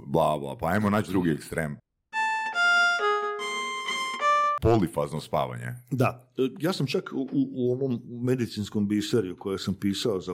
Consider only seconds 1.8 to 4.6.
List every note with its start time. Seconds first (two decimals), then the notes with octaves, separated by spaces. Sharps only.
2.14 A5
2.54 F5
3.01 G#4
3.40 C6
3.88 C6
4.22 D5